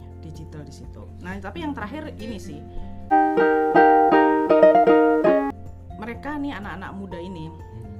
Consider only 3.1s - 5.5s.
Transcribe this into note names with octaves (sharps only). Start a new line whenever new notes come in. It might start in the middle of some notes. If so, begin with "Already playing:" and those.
Already playing: D#4 G4 G5
D#4 G4 A#4
D#4 G4 A#4 F5
D#4 G4 A#4
D#4 A#4 D#5
D#5
F5
D#4 A#4 F5
C#4 F4 G#4 D#5